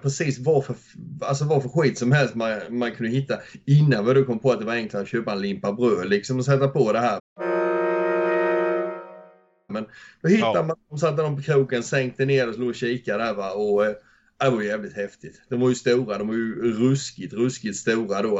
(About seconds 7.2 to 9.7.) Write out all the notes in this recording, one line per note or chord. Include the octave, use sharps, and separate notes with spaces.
F3 F#3 A#4 D#5